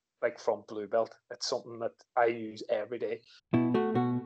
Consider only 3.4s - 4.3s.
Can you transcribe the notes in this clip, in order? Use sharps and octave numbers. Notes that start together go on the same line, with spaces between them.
B2 E4
A3 F#4
B2 F#4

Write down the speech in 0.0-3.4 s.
like from Blue Belt. It's something that I use every day.